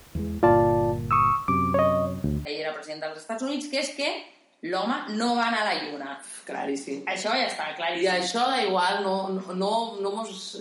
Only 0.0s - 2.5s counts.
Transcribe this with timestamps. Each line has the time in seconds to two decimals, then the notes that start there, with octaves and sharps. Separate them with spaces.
0.15 E2 E3 G#3
0.43 G1 A#2 F4 D5 A5
1.11 C#6 D#6 E6
1.48 F#2 C3 D6
1.74 C#5 D#5
2.24 D2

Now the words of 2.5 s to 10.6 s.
ell era president dels Estats Units, que és que l'home no va anar a la lluna. Claríssim. Això ja està I claríssim. això da igual, no, no, no, no mos...